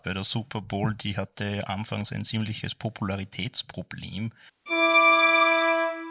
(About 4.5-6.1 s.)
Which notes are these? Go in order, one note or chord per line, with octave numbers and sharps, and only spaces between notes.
E4 D6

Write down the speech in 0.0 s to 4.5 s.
bei der Super Bowl. Die hatte anfangs ein ziemliches Popularitätsproblem.